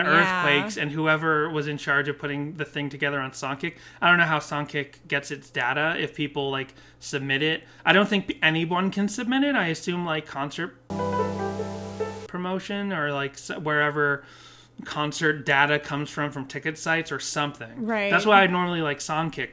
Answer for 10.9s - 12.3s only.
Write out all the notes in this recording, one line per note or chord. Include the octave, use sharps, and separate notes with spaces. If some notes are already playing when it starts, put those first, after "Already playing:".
Already playing: G2 E3 G3
B4
B4
A4
G4
A4
A4